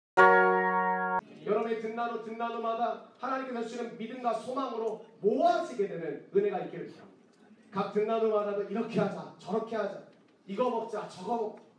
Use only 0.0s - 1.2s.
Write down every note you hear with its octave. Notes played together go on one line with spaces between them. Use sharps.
F#3 A#4 C#5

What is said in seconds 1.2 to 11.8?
여러분의 등나무 등나무마다 하나님께서 주시는 믿음과 소망으로 모아지게 되는 은혜가 있기를 바랍니다. 각 등나무마다도 이렇게 하자, 저렇게 하자, 이거 먹자, 저거 먹자,